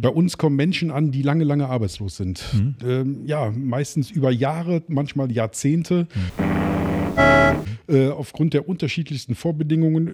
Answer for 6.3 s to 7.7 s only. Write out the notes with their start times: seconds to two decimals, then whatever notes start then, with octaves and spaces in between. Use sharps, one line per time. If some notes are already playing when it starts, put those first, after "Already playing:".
6.39 E2 G2
7.17 E1 D#3 C#4 E5